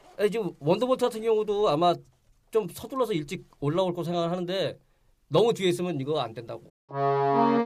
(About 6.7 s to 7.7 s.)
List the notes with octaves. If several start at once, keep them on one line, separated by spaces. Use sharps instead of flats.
C#3
A#3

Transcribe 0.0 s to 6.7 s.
지금 원더볼트 같은 경우도 아마 좀 서둘러서 일찍 올라올 거 생각을 하는데 너무 뒤에 있으면 이거 안 된다고.